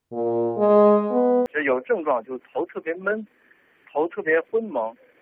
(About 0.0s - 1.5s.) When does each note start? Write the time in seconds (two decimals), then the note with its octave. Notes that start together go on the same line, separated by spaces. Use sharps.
0.12 A#2
0.57 G#3
1.11 B3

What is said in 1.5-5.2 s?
就有症状就是头特别闷，头特别昏蒙，